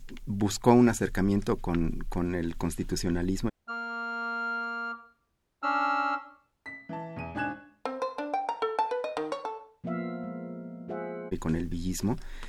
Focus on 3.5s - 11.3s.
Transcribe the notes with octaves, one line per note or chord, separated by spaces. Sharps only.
A#3 F6
C#4 D4 E6 F6
B6
E3 A5
E2 D#7
G#1 D4 G#5 F#6 G#6 E7
C4
C5
D4
G5
A#5
A4
A5
B4
D#5
D#3
C#5
A4
F3 A#3 B3 F4 E5 F5
G#3
G#3 F4 G#4 C5 E5 F#5